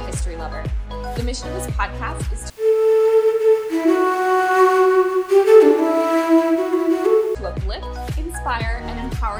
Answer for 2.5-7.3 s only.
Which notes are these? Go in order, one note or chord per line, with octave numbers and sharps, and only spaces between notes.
A4
A4
E4
F#4
G4
A4
D4
E4
F#4
E4
F#4
A4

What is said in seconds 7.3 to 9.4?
to uplift, inspire, and empower